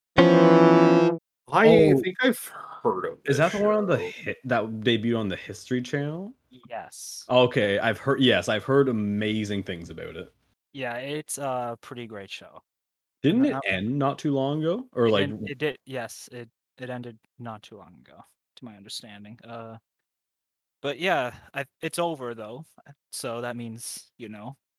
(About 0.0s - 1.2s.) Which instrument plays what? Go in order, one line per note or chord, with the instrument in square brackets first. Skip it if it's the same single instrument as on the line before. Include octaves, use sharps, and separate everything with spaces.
[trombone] E3 [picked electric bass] F3 [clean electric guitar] B3 C#4 C5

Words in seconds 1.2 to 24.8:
I Oh. think I've heard of Is that this the one on the show. hi- that debuted on the History Channel? Yes. Okay, I've heard. Yes, I've heard amazing things about it. Yeah, it's a pretty great show. Didn't it end not too long ago, or It like? it did yes, it it ended not too long ago, to my understanding. Uh but yeah, I, it's over though. uh, So that means, you know,